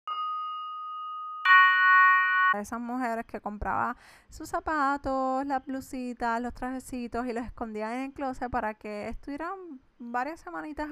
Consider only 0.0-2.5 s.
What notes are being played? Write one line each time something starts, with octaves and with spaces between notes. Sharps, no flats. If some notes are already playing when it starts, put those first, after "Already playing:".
D#6
C#6 F#6 A#6 D7 F#7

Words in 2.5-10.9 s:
de esas mujeres que compraba sus zapatos, las blusitas, los trajecitos y los escondía en el closet para que estuvieran varias semanitas